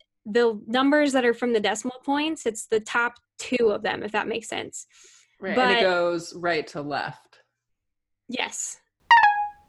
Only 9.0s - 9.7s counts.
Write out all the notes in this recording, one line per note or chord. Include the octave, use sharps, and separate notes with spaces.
A#5
A5
G#5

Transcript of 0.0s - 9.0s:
the numbers that are from the decimal points, it's the top two of them, if that makes sense. Right. But, and it goes right to left. Yes,